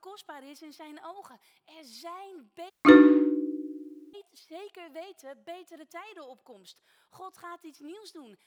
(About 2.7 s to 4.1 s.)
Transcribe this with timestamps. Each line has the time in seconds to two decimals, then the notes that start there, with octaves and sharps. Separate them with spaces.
2.85 D4 D#4 F#4 B4